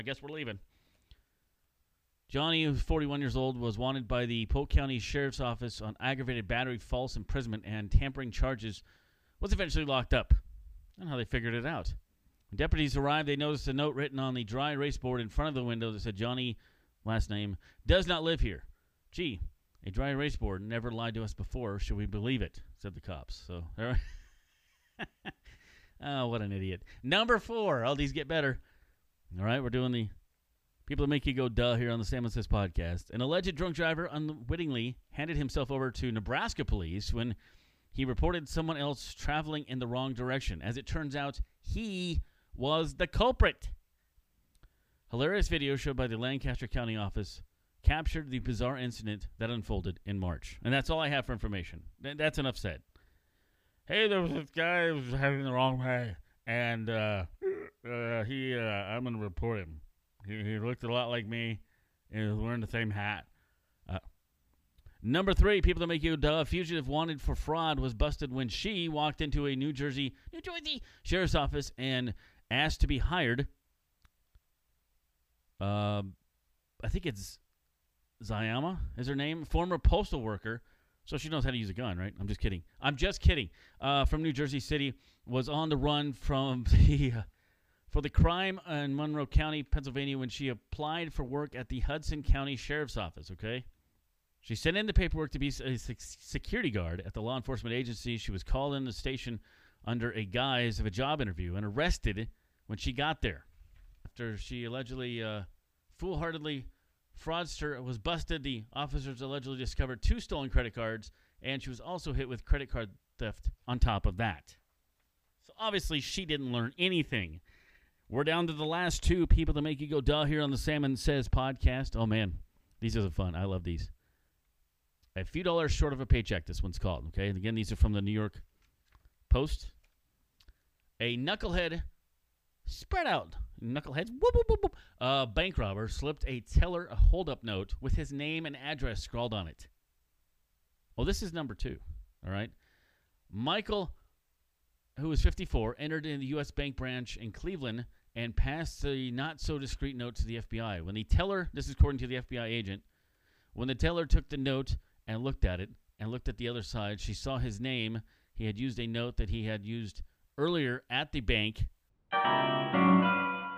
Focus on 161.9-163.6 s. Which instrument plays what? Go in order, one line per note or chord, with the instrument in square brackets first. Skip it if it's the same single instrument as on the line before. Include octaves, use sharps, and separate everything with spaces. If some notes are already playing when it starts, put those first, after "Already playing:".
[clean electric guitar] A#4 D5 G5
C#2 B2 E4 G4 A#5
G#2 F#3 C#4 D4 F5
B4 F5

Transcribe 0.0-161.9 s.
guess we're leaving. Johnny, who's 41 years old, was wanted by the Polk County Sheriff's Office on aggravated battery, false imprisonment, and tampering charges. Was eventually locked up. And how they figured it out. When deputies arrived, they noticed a note written on the dry erase board in front of the window that said Johnny, last name, does not live here. Gee, a dry erase board never lied to us before. Should we believe it? said the cops. So, oh, what an idiot. Number four. All these get better. All right, we're doing the People that make you go duh here on the Salmon Says podcast. An alleged drunk driver unwittingly handed himself over to Nebraska police when he reported someone else traveling in the wrong direction. As it turns out, he was the culprit. Hilarious video showed by the Lancaster County office captured the bizarre incident that unfolded in March. And that's all I have for information. That's enough said. Hey, there was this guy who was heading the wrong way, and uh, uh, he, uh, I'm going to report him. He, he looked a lot like me. And was wearing the same hat. Uh, number three, people that make you duh. Fugitive wanted for fraud was busted when she walked into a New Jersey, New Jersey sheriff's office and asked to be hired. Uh, I think it's Zayama is her name, former postal worker. So she knows how to use a gun, right? I'm just kidding. I'm just kidding. Uh, from New Jersey City, was on the run from the uh, for the crime in Monroe County, Pennsylvania, when she applied for work at the Hudson County Sheriff's Office. Okay. She sent in the paperwork to be a security guard at the law enforcement agency. She was called in the station under a guise of a job interview and arrested when she got there. After she allegedly, uh, foolhardily, fraudster was busted, the officers allegedly discovered two stolen credit cards, and she was also hit with credit card theft on top of that. So obviously, she didn't learn anything we're down to the last two people to make you go duh here on the Salmon Says podcast. Oh, man. These are the fun. I love these. A few dollars short of a paycheck, this one's called. Okay. And again, these are from the New York Post. A knucklehead spread out. Knuckleheads. Whoop, whoop, whoop, bank robber slipped a teller a holdup note with his name and address scrawled on it. Well, this is number two. All right. Michael, who was 54, entered in the U.S. Bank branch in Cleveland and passed the not so discreet note to the FBI. When the teller, this is according to the FBI agent, when the teller took the note and looked at it and looked at the other side, she saw his name. He had used a note that he had used earlier at the bank,